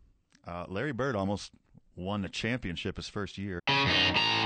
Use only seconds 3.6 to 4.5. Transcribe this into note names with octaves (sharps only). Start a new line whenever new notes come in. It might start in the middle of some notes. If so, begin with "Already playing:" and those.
C#3
F#2 D#4
A2 A#5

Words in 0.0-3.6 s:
Uh, Larry Bird almost won the championship his first year.